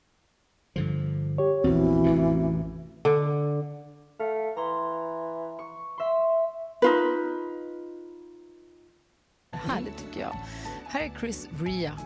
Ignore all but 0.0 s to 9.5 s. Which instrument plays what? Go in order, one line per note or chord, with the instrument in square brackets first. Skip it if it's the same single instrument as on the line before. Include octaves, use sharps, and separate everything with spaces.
[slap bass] G2 D3 F3
[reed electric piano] G4 C#5
[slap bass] A#1 E2 [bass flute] E3 [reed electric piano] C4 F#4
[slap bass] A1 F2 C3
[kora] D3
[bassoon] A3 [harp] F5
[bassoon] E3 [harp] A#5 C6
[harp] C#6
E5 C6
[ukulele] D#4 F4 B4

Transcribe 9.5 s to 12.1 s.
Härligt tycker jag. Här är Chris Ria.